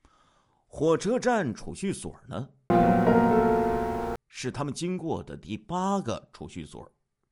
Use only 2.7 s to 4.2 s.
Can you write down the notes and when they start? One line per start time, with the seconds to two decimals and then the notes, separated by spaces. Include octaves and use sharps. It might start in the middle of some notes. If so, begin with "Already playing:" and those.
Already playing: A#2 F3 G3 B3 F4
2.83 F#3 F#4
3.07 A#3 A#4
3.30 A3 A4